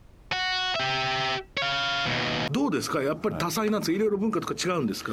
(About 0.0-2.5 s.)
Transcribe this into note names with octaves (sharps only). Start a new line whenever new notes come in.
F#4
G4 E5
C#5 F5
D#2 B2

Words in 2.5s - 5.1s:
どうですか？やっぱり多彩なんですか、はい、いろいろ文化とか違うんですか？